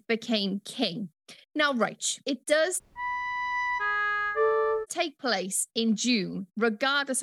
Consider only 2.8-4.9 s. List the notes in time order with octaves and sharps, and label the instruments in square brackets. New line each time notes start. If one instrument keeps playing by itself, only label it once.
[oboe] B5
G#4
[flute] A4 [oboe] D5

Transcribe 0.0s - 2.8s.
became king. Now, Rach, it does